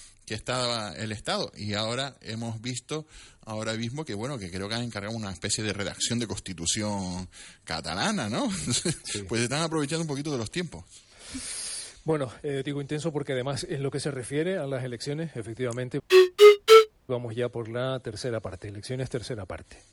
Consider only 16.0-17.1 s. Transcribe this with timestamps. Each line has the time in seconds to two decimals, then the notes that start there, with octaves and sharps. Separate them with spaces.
16.11 F#4
16.39 G#4
16.69 A4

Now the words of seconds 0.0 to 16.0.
que estaba el Estado. Y ahora hemos visto ahora mismo que bueno que creo que han encargado una especie de redacción de constitución catalana no pues están aprovechando un poquito de los tiempos bueno, eh, digo intenso porque además en lo que se refiere a las elecciones, efectivamente